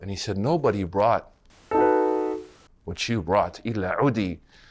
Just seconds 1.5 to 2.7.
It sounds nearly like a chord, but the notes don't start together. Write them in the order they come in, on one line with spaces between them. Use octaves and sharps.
A4 D#4 F#4 B4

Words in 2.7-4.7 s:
what you brought, illa udi,